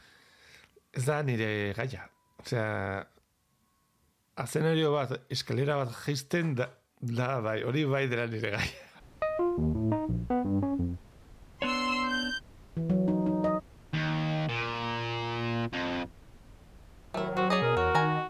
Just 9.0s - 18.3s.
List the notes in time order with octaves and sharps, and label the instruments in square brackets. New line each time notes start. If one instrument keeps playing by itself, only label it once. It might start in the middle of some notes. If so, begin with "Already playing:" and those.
[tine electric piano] D#5
F4
D#2
A2
D#4
A#1
B3
G2
C#4
F2
[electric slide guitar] B3 D4 C#5 [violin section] C6 E6
[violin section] G6
[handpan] E3
F#3
D#4
D#4
D#5
[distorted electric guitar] D#2
A#2
F2
[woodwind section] C2 A2 D#3 [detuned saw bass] F#3 [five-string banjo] A3 E4
[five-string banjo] C4 [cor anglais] F#4
[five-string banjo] C#4 D5 D#5 [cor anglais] G#4
[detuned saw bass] B2 [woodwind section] A#4
[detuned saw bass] E2 [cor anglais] F#4 [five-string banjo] C#5
[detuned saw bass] D#3 [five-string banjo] G#5 A#5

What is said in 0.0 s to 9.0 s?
ez da nire gaia. Osea, azenario bat, eskalera bat jaisten da, da bai, hori bai dela nire gaia.